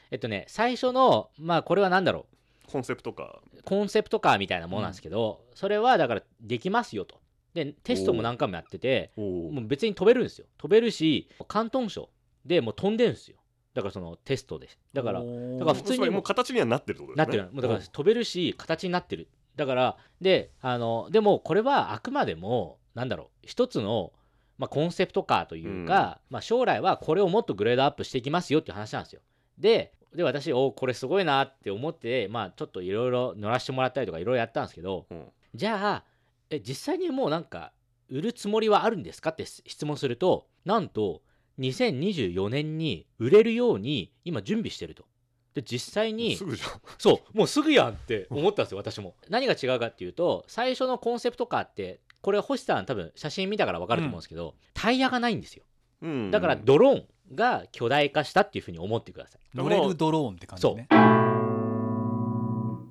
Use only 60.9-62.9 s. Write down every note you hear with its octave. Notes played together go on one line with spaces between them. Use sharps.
B1 A2 E4 G4 G#5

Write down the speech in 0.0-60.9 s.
えっとね、最初の、まあこれは何だろコンセプトか。う、コンセプトカーみたいなものなんですけど、それはだからできますよと。で、テストも何回もやってて、おもう別に飛べるんですよ。飛べるし、広東省でもう飛んでるんですよ。だからそのテストで。だから、だから普通にもう形にはなってるってことですねなってる。もうだから飛べるし、形になってる。だから、で、あの、でもこれはあくまでも、なんだろう、一つの、まあ、コンセプトカーというか、まあ、将来はこれをもっとグレードアップしていきますよっていう話なんですよ。で、で私、おこれすごいなって思って、まあ、ちょっといろいろ乗らせてもらったりとかいろいろやったんですけど、うんじゃあ、え、実際にもうなんか、売るつもりはあるんですかって質問すると、なんと、2024年に売れるように今準備してると。で、実際にす、ぐじゃんそう、もうすぐやんって思ったんですよ、私も。何が違うかっていうと、最初のコンセプトカーって、これ星さん多分写真見たから分かると思うんですけど、タイヤがないんですよ。うんだからドローンが巨大化したっていうふうに思ってください。乗れるドローンって感じね。